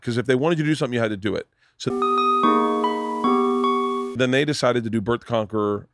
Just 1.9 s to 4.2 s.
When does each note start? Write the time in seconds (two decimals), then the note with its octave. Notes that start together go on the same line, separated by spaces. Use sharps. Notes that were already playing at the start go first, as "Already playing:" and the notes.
Already playing: B3 G4
2.02 D#6
2.18 D#6
2.43 A#3 D#4 G#4 C#6
2.84 B5
3.24 B3 G4 C#6
3.64 C#6